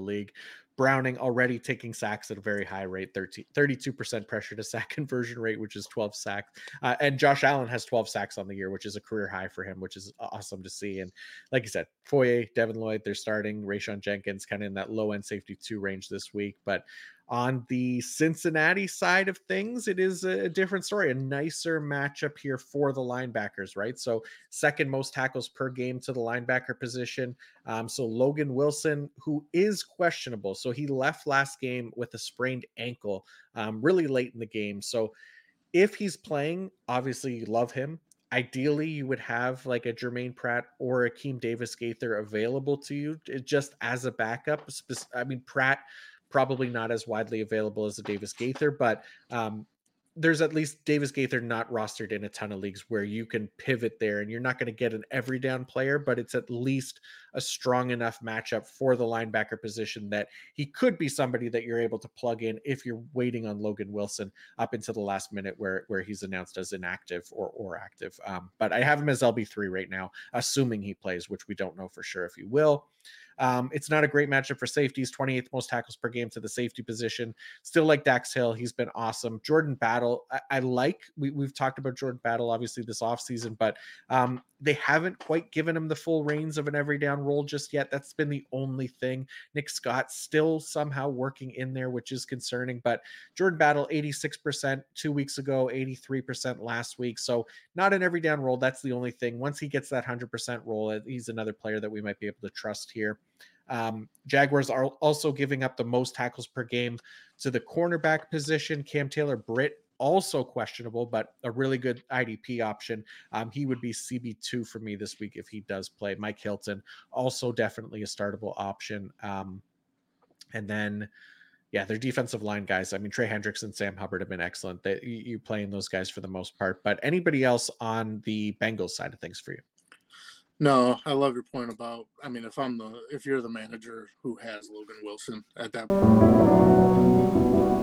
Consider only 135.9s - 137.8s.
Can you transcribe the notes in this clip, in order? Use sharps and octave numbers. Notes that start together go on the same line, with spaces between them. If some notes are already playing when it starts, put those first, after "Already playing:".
Already playing: G3
A2
B2 E4
E4
F#3
D4
B2 F#4
F#3
B2
G3
B2 E4
G3 E4
F#4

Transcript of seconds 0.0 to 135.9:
league. Browning already taking sacks at a very high rate, 32% pressure to sack conversion rate, which is 12 sacks. Uh, and Josh Allen has 12 sacks on the year, which is a career high for him, which is awesome to see. And like you said, Foye, Devin Lloyd, they're starting. Rayshawn Jenkins kind of in that low end safety two range this week. But on the Cincinnati side of things, it is a different story, a nicer matchup here for the linebackers, right? So, second most tackles per game to the linebacker position. Um, so, Logan Wilson, who is questionable. So, he left last game with a sprained ankle um, really late in the game. So, if he's playing, obviously you love him. Ideally, you would have like a Jermaine Pratt or Akeem Davis Gaither available to you just as a backup. I mean, Pratt probably not as widely available as a Davis Gaither, but um, there's at least Davis Gaither not rostered in a ton of leagues where you can pivot there and you're not going to get an every down player, but it's at least a strong enough matchup for the linebacker position that he could be somebody that you're able to plug in if you're waiting on Logan Wilson up until the last minute where where he's announced as inactive or or active. Um, but I have him as LB3 right now, assuming he plays, which we don't know for sure if he will. Um, it's not a great matchup for safeties. 28th most tackles per game to the safety position. Still like Dax Hill. He's been awesome. Jordan Battle, I, I like. We, have talked about Jordan Battle obviously this offseason, but um, they haven't quite given him the full reins of an every down role just yet. That's been the only thing. Nick Scott still somehow working in there, which is concerning. But Jordan Battle, 86% two weeks ago, 83% last week. So not an every down role. That's the only thing. Once he gets that 100% role, he's another player that we might be able to trust here. Um, Jaguars are also giving up the most tackles per game to the cornerback position. Cam Taylor Britt also questionable, but a really good IDP option. Um, he would be CB2 for me this week if he does play. Mike Hilton, also definitely a startable option. Um, and then, yeah, their defensive line guys. I mean, Trey Hendricks and Sam Hubbard have been excellent. They, you, you playing those guys for the most part. But anybody else on the Bengals side of things for you? No, I love your point about. I mean, if I'm the if you're the manager who has Logan Wilson at that